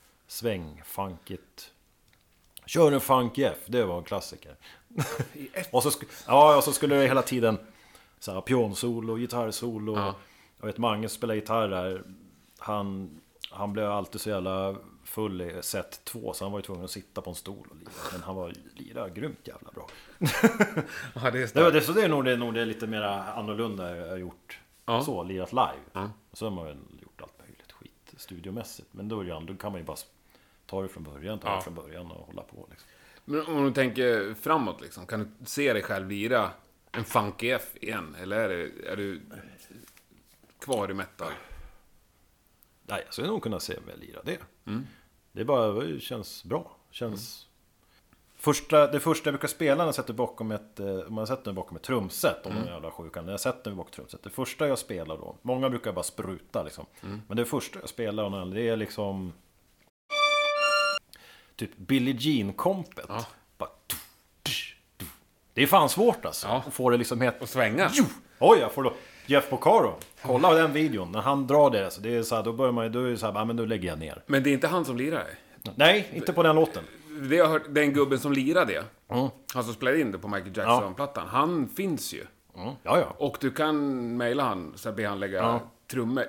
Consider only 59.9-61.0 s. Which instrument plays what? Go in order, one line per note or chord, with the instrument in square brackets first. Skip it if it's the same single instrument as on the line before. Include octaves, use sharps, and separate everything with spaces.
[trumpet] D5 [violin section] D6
[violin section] F6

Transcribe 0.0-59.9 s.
sväng, funkigt. Kör en funk F, det var en klassiker. Och så, ja, och så skulle det hela tiden så här, pionsolo, gitarrsolo. Ja. Jag vet Mange som spelar gitarr där. Han, han blev alltid så jävla full i set två så han var ju tvungen att sitta på en stol och lira. Men han var lira grymt jävla bra. Ja, det är Det, det, så det är nog det, nog det lite mer annorlunda jag har gjort. Ja. Så, lirat live. Ja. Och så har man väl gjort allt möjligt skit studiomässigt. Men då, är då kan man ju bara ta det från början, ta Ja. det från början och hålla på liksom. Men om du tänker framåt liksom, kan du se dig själv lira en Funky F igen? Eller är, det, är du kvar i metal? Nej, jag skulle nog kunna se mig lira det. Mm. Det bara, det känns bra. Känns... Första, det första jag brukar spela när jag sätter bakom ett, eh, om man sätter mig bakom ett trumset, om mm. är jävla sjukan. När jag sätter mig bakom ett trumset. Det första jag spelar då, många brukar bara spruta liksom. Mm. Men det första jag spelar, det är liksom